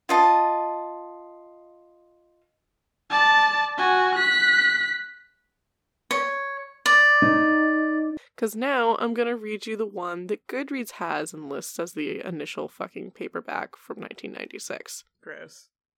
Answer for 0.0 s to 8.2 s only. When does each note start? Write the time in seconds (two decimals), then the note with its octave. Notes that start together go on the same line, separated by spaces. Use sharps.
0.09 F4 D#5 A5
3.10 D5 A5
3.78 F#4 G#5
4.15 F#6 B6
6.11 C#5
6.86 D5
7.22 D#4